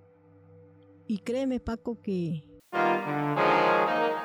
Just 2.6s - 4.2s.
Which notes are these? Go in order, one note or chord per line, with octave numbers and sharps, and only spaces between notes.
D#3 G3 A#3 B3 F4
D3
D#3 F3 F#3 G#3 G#4 C#5
A#3 D#4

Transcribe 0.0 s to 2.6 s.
Y créeme, Paco, que